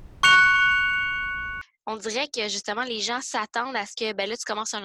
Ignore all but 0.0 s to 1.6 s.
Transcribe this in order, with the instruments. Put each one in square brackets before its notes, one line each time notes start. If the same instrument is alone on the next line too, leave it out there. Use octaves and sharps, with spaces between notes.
[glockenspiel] C#6 F#6 C#7 F7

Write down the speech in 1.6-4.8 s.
on dirait que justement les gens s'attendent à ce que ben là, tu commences un